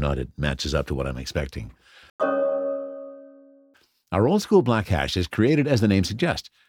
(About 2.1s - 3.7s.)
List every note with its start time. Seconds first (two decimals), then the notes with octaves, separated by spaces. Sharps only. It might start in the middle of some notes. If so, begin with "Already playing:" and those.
2.20 C#4 A#4 C#5 D#5 C#6 D#6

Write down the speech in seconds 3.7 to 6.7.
Our old school black hash is created as the name suggests,